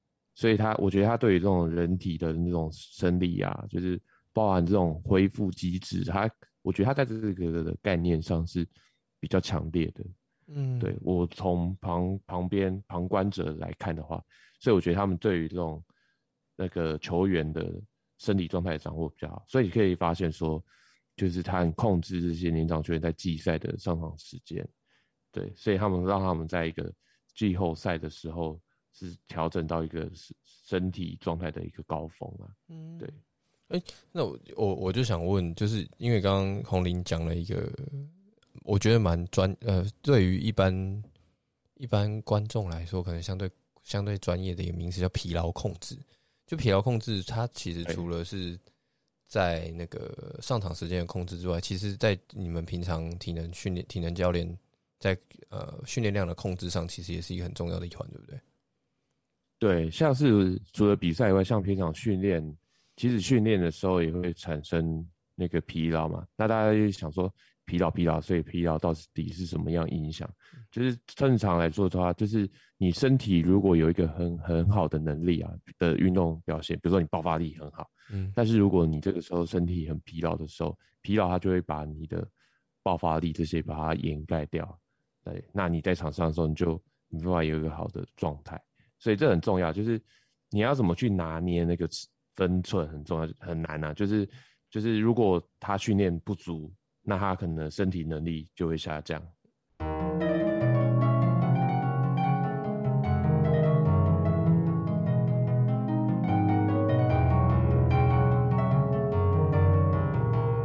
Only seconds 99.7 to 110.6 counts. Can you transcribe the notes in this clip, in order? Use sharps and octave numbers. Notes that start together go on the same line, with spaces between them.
D#2
F3
E4 D#5
D5
D#5
G#3
D5
B2 D5
C#5
C#4
C#4 E5
F3 F5
C3 F#5
G5
A#3
F#5
C#4
F3
G5
C#3 F#5
A3
G#3
C3
F2 F#5
D#3
G#3 E5
D#5
C#3 E5
F#2
E3
A2 E5
E3
A2
G#3
B2 D#5
G#3
B2
C4
D#4
F3
G#2 F#5 G5
A#3 F#5
B3 C#5
B2 D#5
F#5
E2 G5
F#3
C#2
B2
C#2 G5
F#3 F#5
C4
F#3
E5
C#3
A3
F#2
D#3
F#2 D5
F#3
C2
A#2
C2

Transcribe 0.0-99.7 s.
所以他，我觉得他对于这种人体的那种生理啊，就是包含这种恢复机制，他我觉得他在这个的概念上是比较强烈的。嗯，对我从旁旁边旁观者来看的话，所以我觉得他们对于这种那个球员的身体状态掌握比较好。所以你可以发现说，就是他很控制这些年长球员在季赛的上场时间。对，所以他们让他们在一个季后赛的时候。是调整到一个身身体状态的一个高峰啊。嗯，对。哎，那我我我就想问，就是因为刚刚红林讲了一个，我觉得蛮专呃，对于一般一般观众来说，可能相对相对专业的一个名词叫疲劳控制。就疲劳控制，它其实除了是在那个上场时间的控制之外，其实在你们平常体能训练、体能教练在呃训练量的控制上，其实也是一个很重要的一环，对不对？对，像是除了比赛以外，像平常训练，其实训练的时候也会产生那个疲劳嘛。那大家就想说，疲劳疲劳，所以疲劳到底是什么样影响？就是正常来说的话，就是你身体如果有一个很很好的能力啊的运动表现，比如说你爆发力很好，嗯，但是如果你这个时候身体很疲劳的时候，疲劳它就会把你的爆发力这些把它掩盖掉。对，那你在场上的时候，你就没办法有一个好的状态。所以这很重要，就是你要怎么去拿捏那个分寸很重要，很难啊。就是就是如果他训练不足，那他可能身体能力就会下降。